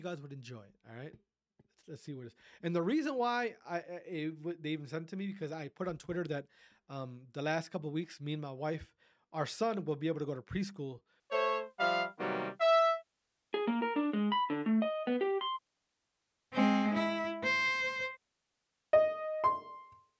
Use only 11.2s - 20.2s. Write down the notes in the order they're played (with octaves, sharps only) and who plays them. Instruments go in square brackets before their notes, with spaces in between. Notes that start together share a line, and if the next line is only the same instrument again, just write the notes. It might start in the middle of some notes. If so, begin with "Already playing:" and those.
[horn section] A3 C5 C#5
F3 G3 E5 F5
C3 D#3 F#3 G3 A#3 B3
E5
[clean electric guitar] G#4
A#3
A#4
D4
G#3
B5
D3
A3
D#5
B3
G4
C6
[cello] G#3 C4
E4
C5
[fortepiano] D#5
C6